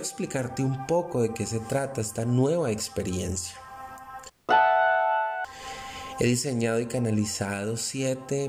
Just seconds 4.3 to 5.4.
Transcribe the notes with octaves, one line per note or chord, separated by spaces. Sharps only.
E5 F#5 A5